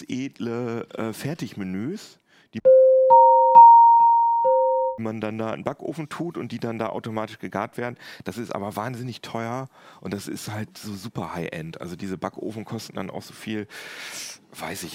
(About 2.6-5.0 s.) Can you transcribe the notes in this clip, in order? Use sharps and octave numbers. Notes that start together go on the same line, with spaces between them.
C5
A#5
A#5
A#5
C5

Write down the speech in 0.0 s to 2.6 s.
edle äh, Fertigmenüs, die